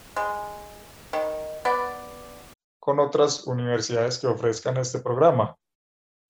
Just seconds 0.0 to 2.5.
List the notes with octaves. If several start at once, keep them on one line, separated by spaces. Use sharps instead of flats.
G#3
D#3
B3 D5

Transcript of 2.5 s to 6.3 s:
con otras universidades que ofrezcan este programa.